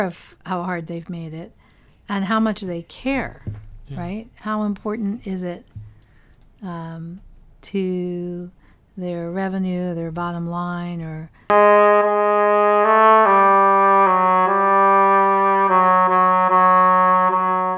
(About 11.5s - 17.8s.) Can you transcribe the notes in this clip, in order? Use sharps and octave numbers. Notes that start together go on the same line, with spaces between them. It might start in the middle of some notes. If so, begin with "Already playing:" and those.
Already playing: G#3
G#3
A3
G3
F#3
G3
F#3
F#3
F#3
F#3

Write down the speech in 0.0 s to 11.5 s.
of how hard they've made it and how much they care, yeah. right? How important is it um, to their revenue, their bottom line, or